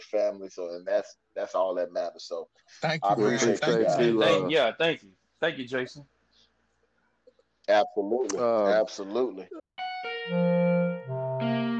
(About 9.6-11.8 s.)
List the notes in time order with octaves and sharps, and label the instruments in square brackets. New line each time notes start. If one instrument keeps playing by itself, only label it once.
[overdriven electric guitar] F#5
A#4
[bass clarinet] F3
C3
[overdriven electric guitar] A#3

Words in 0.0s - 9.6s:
family. So, and that's that's all that matters. So, Thank you, man. appreciate Thank you. Thank you. Thank, yeah, thank you. Thank you, Jason. absolutely, Um, absolutely.